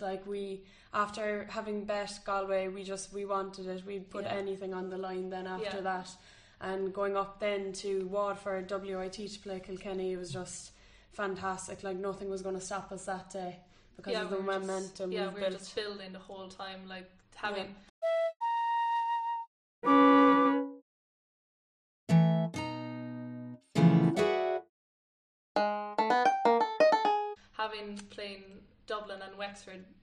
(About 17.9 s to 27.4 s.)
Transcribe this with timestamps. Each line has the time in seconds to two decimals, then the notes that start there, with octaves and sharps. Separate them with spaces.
18.02 E5
18.41 A#5
19.86 C#4 B4 D6
22.09 E3 A3 E5
22.54 B2 D#4 A#5
23.75 A#2 C#3 E3 F3 A3 B3
24.16 F#4 G#4 B4 D5 E5 F#5
25.56 G#3
25.98 A3
26.10 B3
26.25 G5
26.45 A#3
26.60 A4
26.80 D#5
26.92 A4
27.05 G#4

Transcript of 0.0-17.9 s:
Like we, after having bet Galway, we just we wanted it. We'd put Yeah. anything on the line. Then after Yeah. that, and going up then to Waterford, WIT to play Kilkenny, it was just fantastic. Like nothing was going to stop us that day because yeah, of the we were just- momentum yeah, we've we were built. just building the whole time. Like having